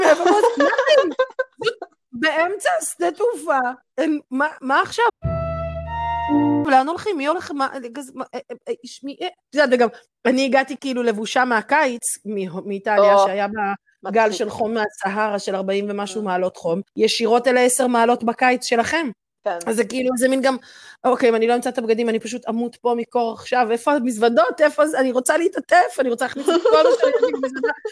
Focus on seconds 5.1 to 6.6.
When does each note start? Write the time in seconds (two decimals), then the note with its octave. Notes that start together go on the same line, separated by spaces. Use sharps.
5.24 D#2 B2 D#3 E5
5.87 F5 A#5
6.28 A#2 D4